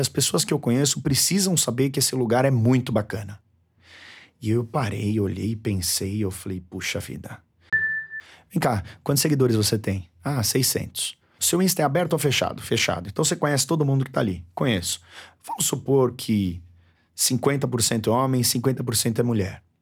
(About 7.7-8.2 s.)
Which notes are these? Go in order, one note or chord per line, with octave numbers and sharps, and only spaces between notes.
A6